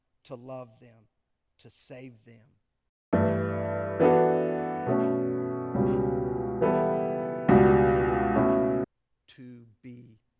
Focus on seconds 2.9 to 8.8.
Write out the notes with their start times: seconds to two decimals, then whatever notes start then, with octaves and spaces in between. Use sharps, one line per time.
3.13 G2 E3 A3
4.00 E3 B3 D4 F#4 A4
4.87 B2 A3 C#4
5.74 C#2 B2 G3 C#4
6.61 E3 G3 B3 E4 A4
7.48 C#2 B2 G3 D4 F#4
8.35 B2 A3 C#4 E4